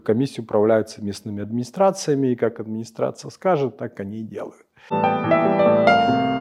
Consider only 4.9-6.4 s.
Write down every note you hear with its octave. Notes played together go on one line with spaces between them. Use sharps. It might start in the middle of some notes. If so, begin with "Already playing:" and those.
Already playing: A2 E3 G3 B3 A5
B3 G5
E3
E5
G3
D5
A2
C2 F5
C3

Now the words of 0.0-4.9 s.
Комиссия управляется местными администрациями. И как администрация скажет, так они и делают.